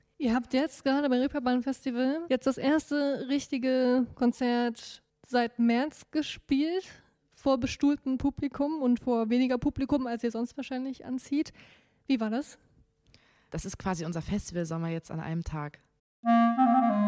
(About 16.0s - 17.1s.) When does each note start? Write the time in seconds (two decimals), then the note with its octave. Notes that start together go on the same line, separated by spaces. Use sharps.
16.25 A#3
16.57 C4
16.65 A#3
16.74 C4
16.81 A#3
16.90 G#3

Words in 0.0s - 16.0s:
Ihr habt jetzt gerade beim Reeperbahn Festival jetzt das erste richtige Konzert seit März gespielt vor bestuhltem Publikum und vor weniger Publikum, als ihr sonst wahrscheinlich anzieht. Wie war das? Das ist quasi unser Festival Sommer jetzt an einem Tag.